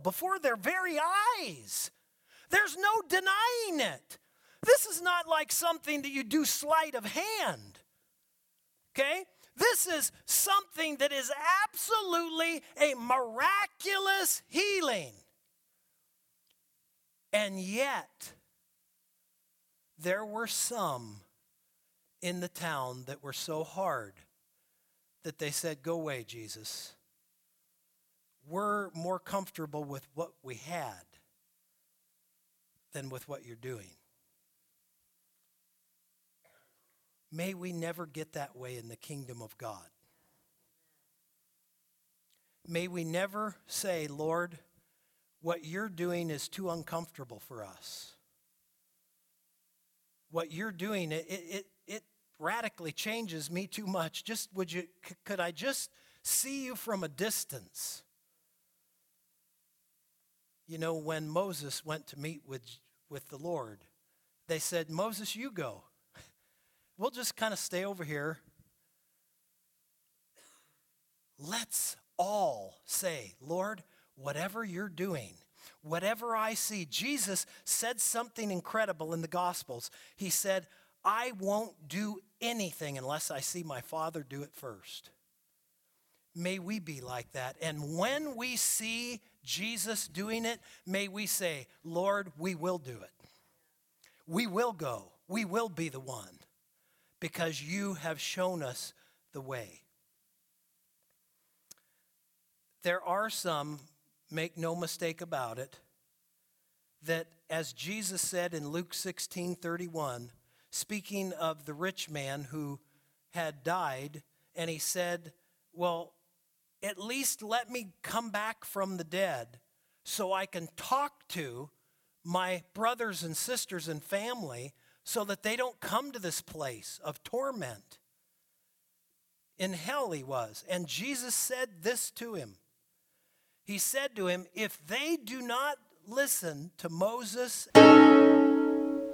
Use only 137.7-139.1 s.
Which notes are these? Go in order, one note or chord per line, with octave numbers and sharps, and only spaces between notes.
C#4 D#4 A4